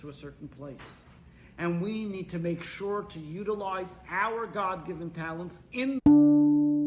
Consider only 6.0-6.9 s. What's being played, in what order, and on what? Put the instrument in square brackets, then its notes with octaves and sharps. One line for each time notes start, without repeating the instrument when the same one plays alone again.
[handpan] D4